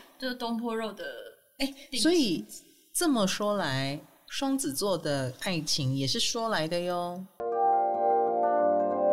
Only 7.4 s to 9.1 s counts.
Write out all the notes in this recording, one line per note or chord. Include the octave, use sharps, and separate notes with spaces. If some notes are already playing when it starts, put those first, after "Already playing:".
Already playing: A#2 F4
G4
F3 D4
F5
A#2 G5
F5
F3 D4 F5
D4
G2 F4
C5
D3 G3 C4 C5